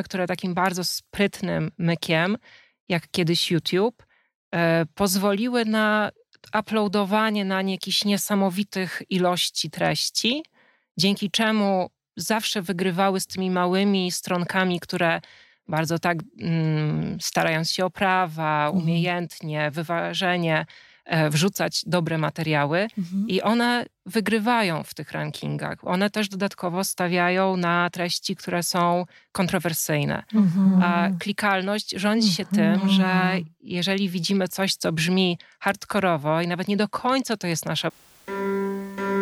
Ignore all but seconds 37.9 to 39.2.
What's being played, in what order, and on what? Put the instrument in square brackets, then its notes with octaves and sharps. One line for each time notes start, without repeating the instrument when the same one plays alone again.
[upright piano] G3
G3